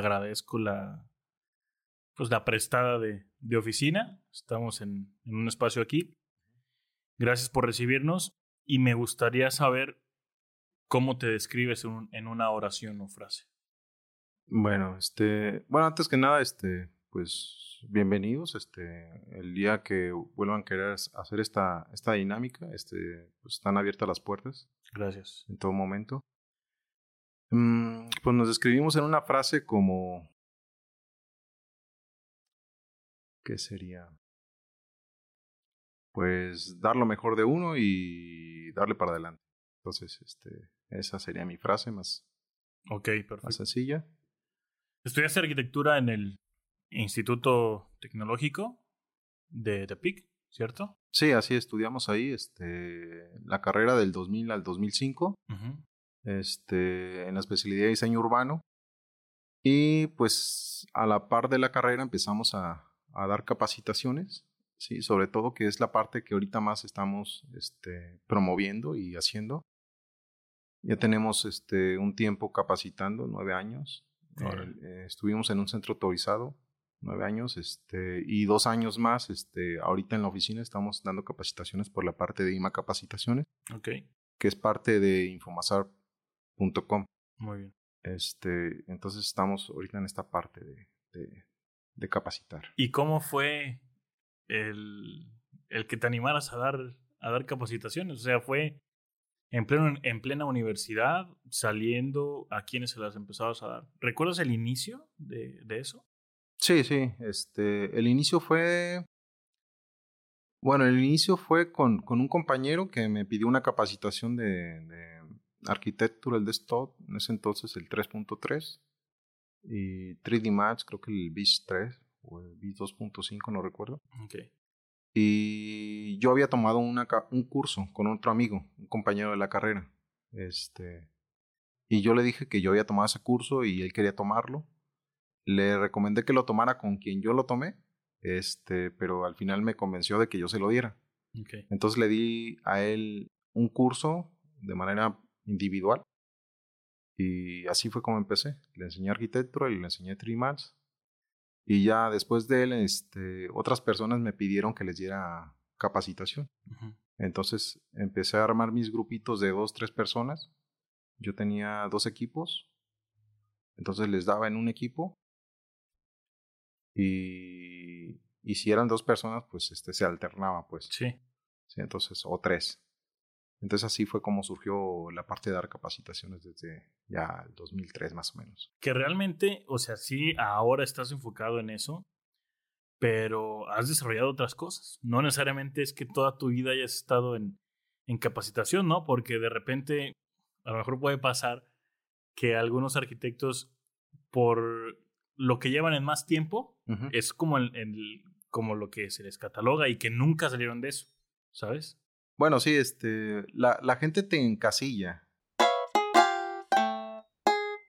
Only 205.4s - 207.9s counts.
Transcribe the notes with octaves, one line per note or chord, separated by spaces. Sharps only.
B4 C#5 E5 F5
G#4
F4 G4 F5 G#5
A3 G5
G#4